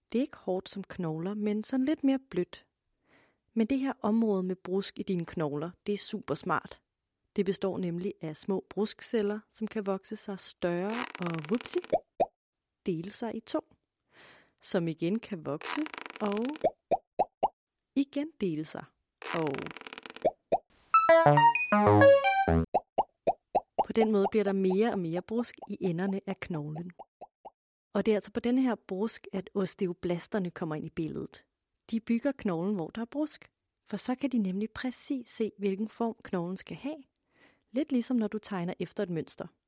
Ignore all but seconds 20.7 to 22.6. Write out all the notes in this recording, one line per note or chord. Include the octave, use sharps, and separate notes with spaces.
E6
E4
D3
A#5
D#7
G#3
G#2
C#5
G5
E2